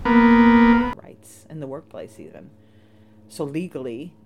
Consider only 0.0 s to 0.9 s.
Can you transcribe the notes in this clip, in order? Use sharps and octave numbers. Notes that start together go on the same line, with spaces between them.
A#3 B3